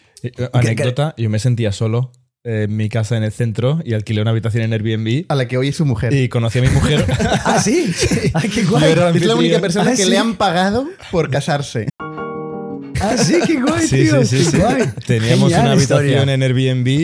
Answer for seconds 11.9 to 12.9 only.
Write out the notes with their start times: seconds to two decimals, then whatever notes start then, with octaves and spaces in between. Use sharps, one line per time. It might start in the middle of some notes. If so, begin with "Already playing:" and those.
12.00 D#3 C#6 F6
12.17 G3 A#3 C#6 F6
12.34 D#3
12.52 G3 A#3
12.69 C#3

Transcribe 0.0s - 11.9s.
Eh, eh, Anécdota, yo me sentía solo eh, en mi casa en el centro y alquilé una habitación en Airbnb A la que hoy es su mujer. y conocí a mi mujer. Ah, sí. Qué guay. Yo es la única persona Ah, que ¿sí? le han pagado por casarse.